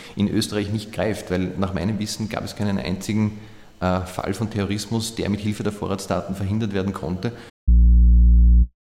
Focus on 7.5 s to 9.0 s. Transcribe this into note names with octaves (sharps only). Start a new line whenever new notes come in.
A#1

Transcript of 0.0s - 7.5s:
in Österreich nicht greift, weil nach meinem Wissen gab es keinen einzigen Fall von Terrorismus, der mit Hilfe der Vorratsdaten verhindert werden konnte.